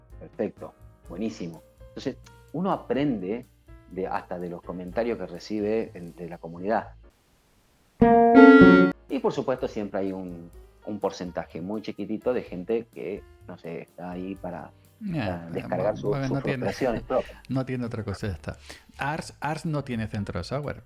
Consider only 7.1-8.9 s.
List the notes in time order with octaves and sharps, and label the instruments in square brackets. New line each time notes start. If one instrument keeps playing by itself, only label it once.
[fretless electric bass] A#3
[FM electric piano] C4 A4 [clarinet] C#4
[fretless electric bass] F3 F#3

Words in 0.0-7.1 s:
perfecto, buenísimo. Entonces, uno aprende de, hasta de los comentarios que recibe de la comunidad.